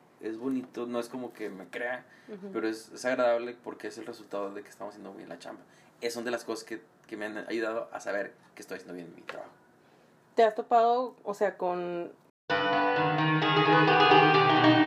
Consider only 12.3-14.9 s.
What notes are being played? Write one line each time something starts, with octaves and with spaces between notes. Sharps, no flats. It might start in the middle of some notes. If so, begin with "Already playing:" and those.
G2 B4
B3
D#3
D#3
D#3 G#4
G#4
D#3
B4
B3 G4
G#4
D#3 G4
B2 G4
D#4
B2
D#4